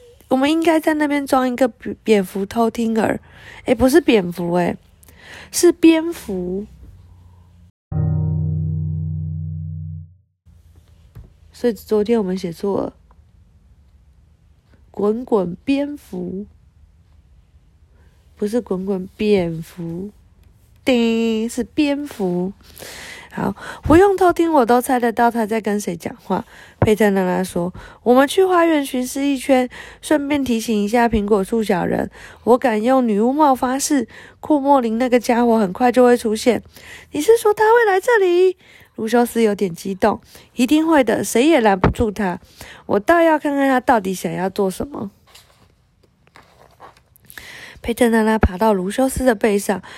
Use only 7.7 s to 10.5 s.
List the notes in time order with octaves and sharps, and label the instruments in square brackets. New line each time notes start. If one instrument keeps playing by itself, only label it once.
[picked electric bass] F#2 A#2 D#3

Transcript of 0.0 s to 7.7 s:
我们应该在那边装一个蝙蝠偷听耳。诶，不是蝙蝠，诶。是蝙蝠，